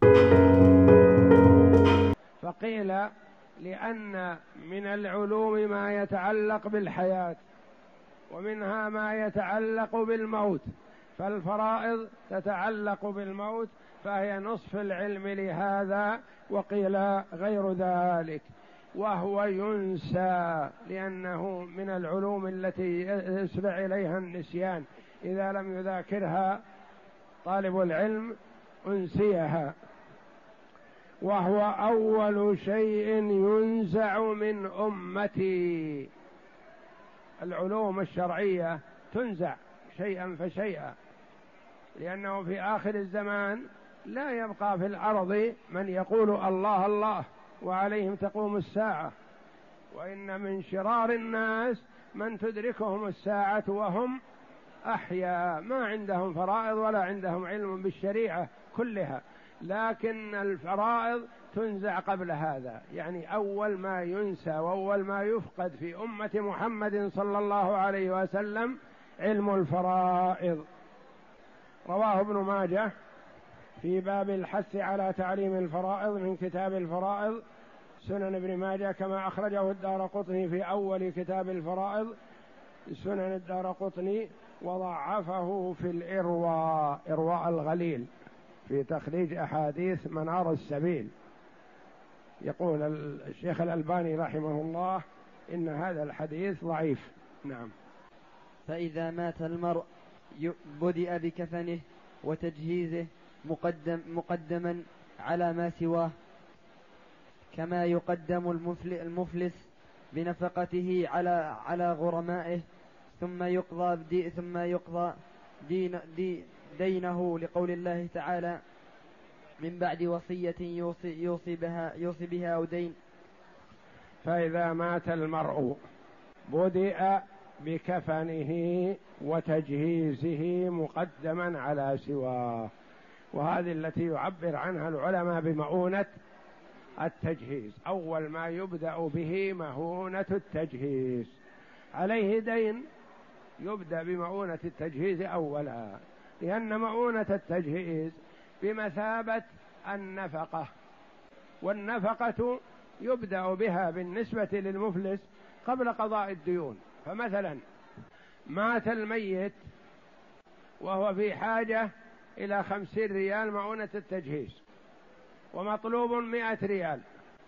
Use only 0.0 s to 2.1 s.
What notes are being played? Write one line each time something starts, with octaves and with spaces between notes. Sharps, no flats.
F#1 G#4 B4
F#2 A#4
F#2
F#1 G#4 B4
F#1
A#4
F#1
G#3 A#4